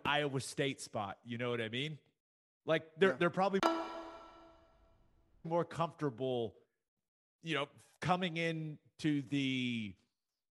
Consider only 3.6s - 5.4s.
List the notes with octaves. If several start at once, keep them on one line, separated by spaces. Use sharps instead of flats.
E4 B5